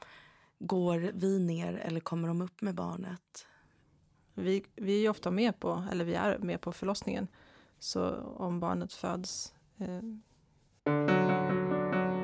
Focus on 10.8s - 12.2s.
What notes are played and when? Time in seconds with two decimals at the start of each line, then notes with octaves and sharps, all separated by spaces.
10.86 D3
11.08 F#3
11.29 F#3
11.49 F#3
11.71 D4
11.92 F#3